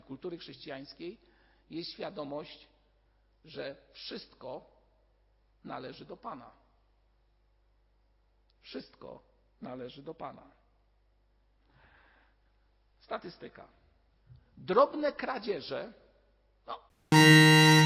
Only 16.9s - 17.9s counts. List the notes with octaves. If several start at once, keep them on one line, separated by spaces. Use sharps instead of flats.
D#3 A#5 B6